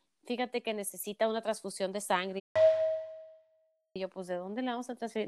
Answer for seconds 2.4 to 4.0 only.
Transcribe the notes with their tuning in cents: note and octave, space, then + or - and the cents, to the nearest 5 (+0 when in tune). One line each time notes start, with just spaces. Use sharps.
D#5 +45